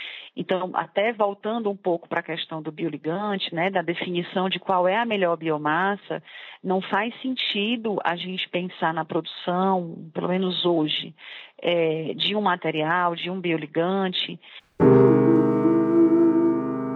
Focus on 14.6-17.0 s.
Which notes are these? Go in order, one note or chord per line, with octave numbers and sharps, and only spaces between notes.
C3 D#3 G#3 G4
E4
D#4
E4
D#4
E4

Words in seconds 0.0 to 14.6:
Então, até voltando um pouco para a questão do bioligante, né, da definição de qual é a melhor biomassa, não faz sentido a gente pensar na produção, pelo menos hoje, é, de um material, de um bioligante,